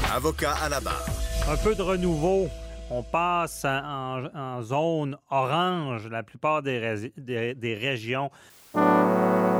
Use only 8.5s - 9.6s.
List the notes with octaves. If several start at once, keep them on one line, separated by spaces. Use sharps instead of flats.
A2 F#3 B3 D4